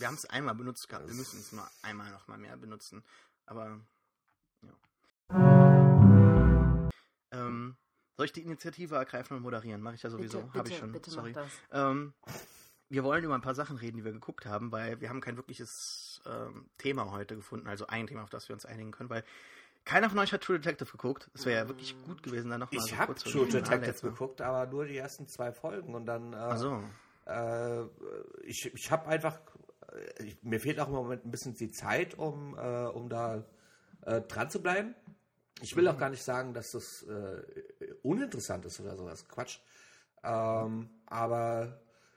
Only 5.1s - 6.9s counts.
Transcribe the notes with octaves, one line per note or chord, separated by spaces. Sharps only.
A#2 C#3 F#3
G#2 C3 E3 G3
B1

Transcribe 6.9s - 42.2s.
Ähm, soll ich die Initiative ergreifen und moderieren? Mache ich ja sowieso. Bitte, Habe ich schon. bitte Sorry. mach das. Ähm, wir wollen über ein paar Sachen reden, die wir geguckt haben, weil wir haben kein wirkliches ähm, Thema heute gefunden, also ein Thema, auf das wir uns einigen können, weil keiner von euch hat True Detective geguckt. Es wäre ja wirklich gut gewesen, da nochmal Ich so habe kurz True zu Detective letzten Mal. geguckt, aber nur die ersten zwei Folgen und dann. Äh, Ach so. Äh, ich ich habe einfach, äh, ich, mir fehlt auch im Moment ein bisschen die Zeit, um, äh, um da äh, dran zu bleiben. Ich will auch gar nicht sagen, dass das äh, uninteressant ist oder sowas. Quatsch. Ähm, aber